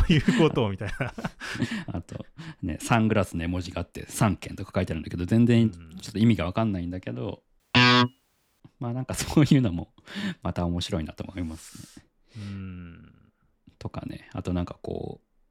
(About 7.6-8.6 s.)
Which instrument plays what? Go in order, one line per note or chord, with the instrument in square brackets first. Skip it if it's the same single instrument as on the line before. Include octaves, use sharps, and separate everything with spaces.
[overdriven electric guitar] B2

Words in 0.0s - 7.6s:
どういうことみたいな。あと、ね、サングラスの絵文字があって3件とか書いてあるんだけど、全然ちょうんっと意味がわかんないんだけど、